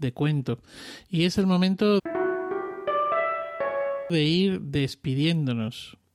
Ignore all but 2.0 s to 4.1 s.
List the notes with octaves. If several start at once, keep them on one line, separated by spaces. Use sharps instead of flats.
E4
F#4
G4
D5
E5
C#5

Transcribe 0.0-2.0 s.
de cuento. Y es el momento